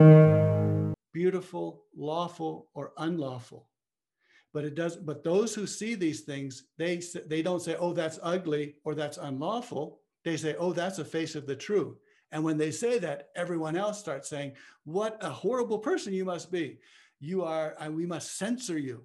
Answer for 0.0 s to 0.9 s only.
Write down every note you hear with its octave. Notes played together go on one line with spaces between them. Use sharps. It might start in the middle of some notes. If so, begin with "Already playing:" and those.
Already playing: D#3
G#2